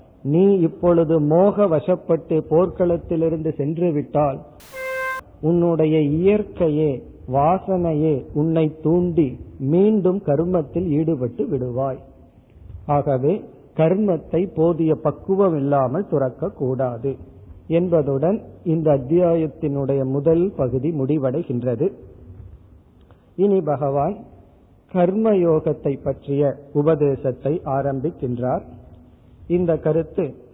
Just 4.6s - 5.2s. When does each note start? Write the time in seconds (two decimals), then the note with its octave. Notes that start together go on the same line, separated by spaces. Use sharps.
4.73 C5